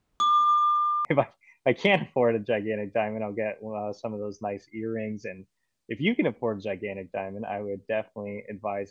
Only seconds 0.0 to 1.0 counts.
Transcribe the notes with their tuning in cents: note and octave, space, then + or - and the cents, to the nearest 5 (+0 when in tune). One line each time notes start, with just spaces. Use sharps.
D6 +35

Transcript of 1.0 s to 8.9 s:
if I, I can't afford a gigantic diamond, I'll get uh, some of those nice earrings. And if you can afford a gigantic diamond, I would definitely advise